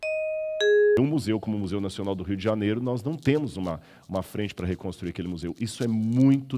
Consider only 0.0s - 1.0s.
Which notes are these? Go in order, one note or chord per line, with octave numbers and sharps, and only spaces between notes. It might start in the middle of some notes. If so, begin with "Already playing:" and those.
D#5
G#4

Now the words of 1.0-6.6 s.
um museu como o Museu Nacional do Rio de Janeiro, nós não temos uma, uma frente para reconstruir aquele museu. Isso é muito